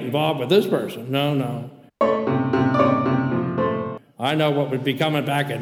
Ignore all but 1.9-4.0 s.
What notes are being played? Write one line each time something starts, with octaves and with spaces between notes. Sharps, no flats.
A3 C#5
C3
C3
D5
C3 C#5
C3
F3
A3 C5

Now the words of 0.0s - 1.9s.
involved with this person. No, no.